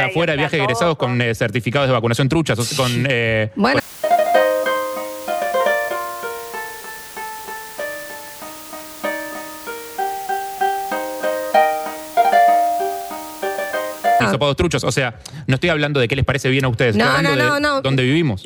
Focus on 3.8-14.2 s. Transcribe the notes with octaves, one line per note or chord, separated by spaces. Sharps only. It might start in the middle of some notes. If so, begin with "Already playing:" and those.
D#4 D#5
F5
D#5
F5
D#4 C5 D#5
D#4 C5
D#4
F4 D#5
D5
C5
A#4
D5
F4 D5
A#4
A4
A4
A4
A4
D#4 D5
A4
D#4
D#4
D#4 D5
D#4
A#4
G4
G4
G4
D#4 C5
D#4 C5 D#5
A#4 D#5 G5
D#4
A#4 F5
G5
D5 F5
D#4
G4
D#4
G4 D5
D5
D#4 C5 D#5
A#4 D5 F5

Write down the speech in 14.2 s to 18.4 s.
con hisopados truchos. O sea, no estoy hablando de qué les parece bien a ustedes, No, estoy hablando no, de no, no. dónde vivimos.